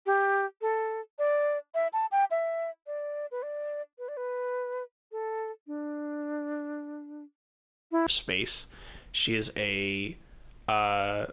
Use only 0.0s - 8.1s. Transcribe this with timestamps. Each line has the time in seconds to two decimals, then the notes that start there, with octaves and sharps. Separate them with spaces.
0.06 G4
0.61 A4
1.19 D5
1.74 E5
1.93 A5
2.11 G5
2.31 E5
2.87 D5
3.31 B4
3.43 D5
3.99 B4
4.08 D5
4.17 B4
5.12 A4
5.67 D4
7.92 E4